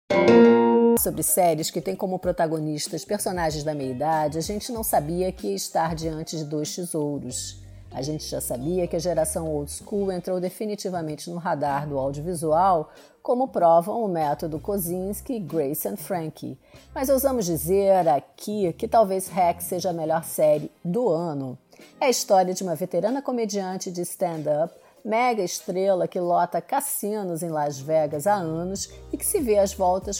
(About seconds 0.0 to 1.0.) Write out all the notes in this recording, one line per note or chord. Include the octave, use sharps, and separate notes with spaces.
F2 F3 G3
A#3
A#2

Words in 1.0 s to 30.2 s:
sobre séries que têm como protagonistas personagens da meia-idade, a gente não sabia que ia estar diante de dois tesouros. A gente já sabia que a geração old school entrou definitivamente no radar do audiovisual, como provam o método Kozinski, Grace and Frankie. Mas ousamos dizer aqui que talvez Hack seja a melhor série do ano. É a história de uma veterana comediante de stand-up mega estrela que lota cassinos em Las Vegas há anos e que se vê às voltas